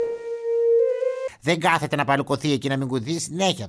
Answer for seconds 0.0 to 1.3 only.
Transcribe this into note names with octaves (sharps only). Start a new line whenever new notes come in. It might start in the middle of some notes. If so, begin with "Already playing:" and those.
Already playing: A#4
C5
B4
C5